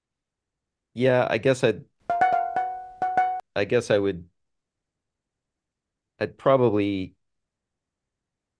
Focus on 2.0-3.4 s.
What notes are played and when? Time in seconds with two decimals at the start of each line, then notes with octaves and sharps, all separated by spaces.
2.10 F5
2.21 F#5
2.33 F5
2.56 F#5
3.02 F#5
3.18 F#5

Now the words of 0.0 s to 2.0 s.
yeah, I guess I'd,